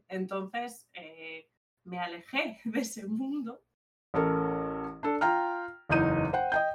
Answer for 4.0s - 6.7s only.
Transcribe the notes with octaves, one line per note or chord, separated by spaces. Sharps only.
A1 C#4 A4 A#4
D4 A4
F4 G5 A#5 F6
F#1 E2 E3 D#4 G6 D#7
C5 F#5 G5
D#5 G5 G6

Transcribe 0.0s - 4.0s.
Entonces eh, me alejé de ese mundo